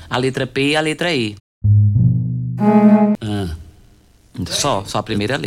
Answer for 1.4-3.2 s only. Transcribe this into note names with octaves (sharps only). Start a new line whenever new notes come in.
G#2
B2 F3
G#3 A3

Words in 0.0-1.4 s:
A letra P e a letra E.